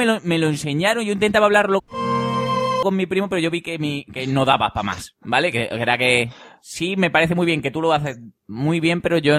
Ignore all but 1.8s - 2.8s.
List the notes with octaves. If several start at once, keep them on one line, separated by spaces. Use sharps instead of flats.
F2 C3 G3 A#3 C5 C6